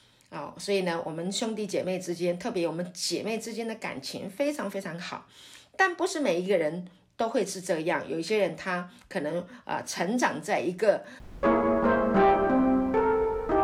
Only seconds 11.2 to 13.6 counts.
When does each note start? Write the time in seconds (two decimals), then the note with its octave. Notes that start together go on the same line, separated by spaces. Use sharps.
11.43 A#3 E4 G#4 C#5
11.83 G#3 A#3 C5 E5
12.14 G3 D#4 F4 G4 E5 G5
12.50 C4
12.94 A4 A#4
13.49 D#4 E4 G4